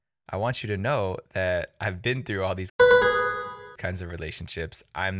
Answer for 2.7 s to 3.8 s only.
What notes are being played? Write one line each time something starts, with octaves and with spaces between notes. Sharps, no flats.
B4
B4
G#4